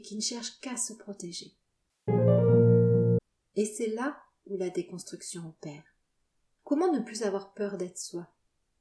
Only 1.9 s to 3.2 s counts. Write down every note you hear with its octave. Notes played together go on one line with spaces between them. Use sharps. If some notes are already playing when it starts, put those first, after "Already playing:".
A#2 F3 G#4
C5
D5
A#4
A#2 F3 A#4
A#2 F3